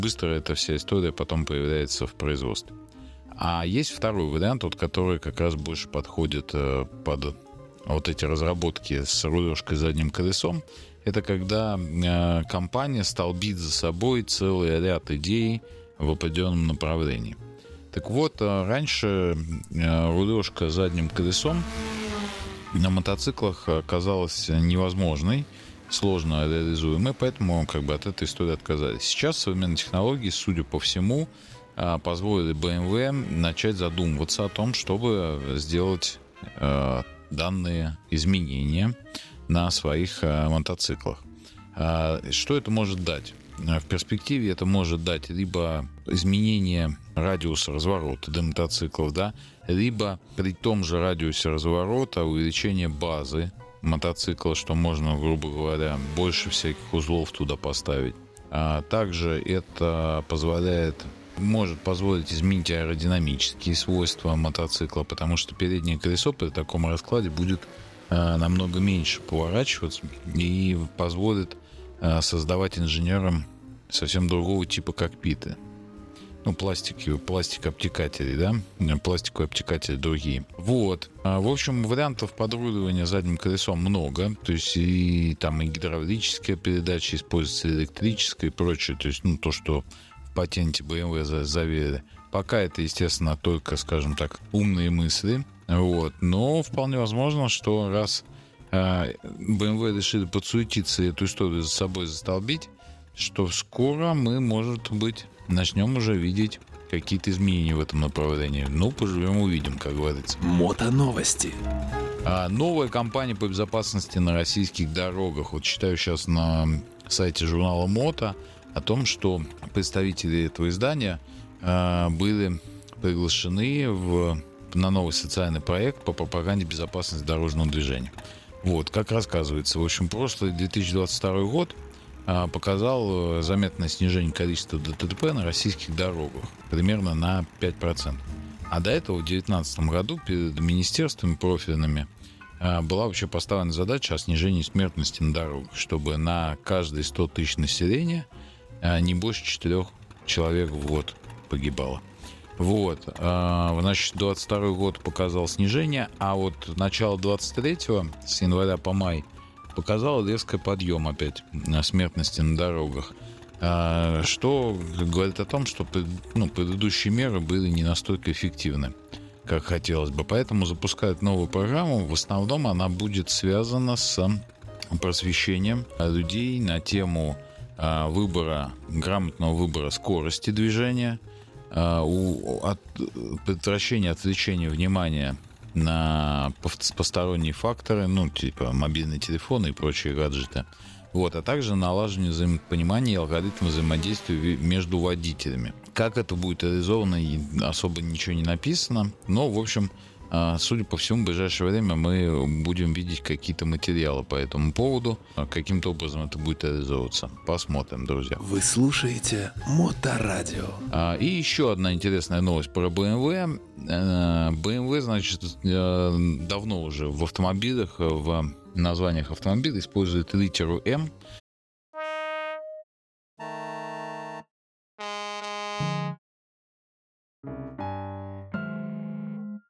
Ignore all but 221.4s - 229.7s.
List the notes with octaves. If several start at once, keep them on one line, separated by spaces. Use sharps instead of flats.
D#4 D#5
D#3 A3 A5 A#5
G#3
G#3
D3 F3
C2 C#3
G2 G#5
D#3 F#3 G#3 C5 E5 F6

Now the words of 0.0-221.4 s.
быстро эта вся история потом появляется в производстве. А есть второй вариант, вот, который как раз больше подходит э, под вот эти разработки с рулежкой задним колесом. Это когда э, компания столбит за собой целый ряд идей в определенном направлении. Так вот, э, раньше рулежка задним колесом на мотоциклах казалась невозможной сложно реализуемы, поэтому как бы от этой истории отказались. Сейчас современные технологии, судя по всему, а, позволили BMW начать задумываться о том, чтобы сделать а, данные изменения на своих а, мотоциклах. Что это может дать? В перспективе это может дать либо изменение радиуса разворота для мотоциклов, да, либо при том же радиусе разворота увеличение базы мотоцикла, что можно, грубо говоря, больше всяких узлов туда поставить. А также это позволяет может позволить изменить аэродинамические свойства мотоцикла, потому что переднее колесо при таком раскладе будет а, намного меньше поворачиваться и позволит а, создавать инженерам совсем другого типа кокпиты ну, пластики, пластик обтекателей, да, пластиковые обтекатели другие. Вот. А, в общем, вариантов подруливания задним колесом много. То есть и там и гидравлическая передача используется, электрическая и прочее. То есть, ну, то, что патенте BMW заверили. Пока это, естественно, только, скажем так, умные мысли. Вот. Но вполне возможно, что раз BMW решили подсуетиться и эту историю за собой застолбить, что скоро мы, может быть, начнем уже видеть какие-то изменения в этом направлении. Ну, поживем, увидим, как говорится. Мото новости. А новая компания по безопасности на российских дорогах. Вот читаю сейчас на сайте журнала Мото о том, что представители этого издания а, были приглашены в, на новый социальный проект по пропаганде безопасности дорожного движения. Вот, как рассказывается, в общем, прошлый 2022 год а, показал э, заметное снижение количества ДТП на российских дорогах, примерно на 5%. А до этого в 2019 году перед министерствами профильными была вообще поставлена задача о снижении смертности на дорогах, чтобы на каждые 100 тысяч населения не больше 4 человек в год погибало. Вот, значит, 22 год показал снижение, а вот начало 23 с января по май показало резкий подъем опять смертности на дорогах. А, что говорит о том, что ну, предыдущие меры были не настолько эффективны, как хотелось бы. Поэтому запускают новую программу. В основном она будет связана с просвещением людей на тему а, выбора, грамотного выбора скорости движения, у, от, предотвращения отвлечения внимания на посторонние факторы, ну, типа мобильные телефоны и прочие гаджеты. Вот, а также налаживание взаимопонимания и алгоритм взаимодействия между водителями. Как это будет реализовано, особо ничего не написано. Но, в общем, судя по всему, в ближайшее время мы будем видеть какие-то материалы по этому поводу. А, каким-то образом это будет реализовываться. Посмотрим, друзья. Вы слушаете Моторадио. А, и еще одна интересная новость про BMW. BMW, значит, э, давно уже в автомобилях, в названиях автомобилей использует литеру М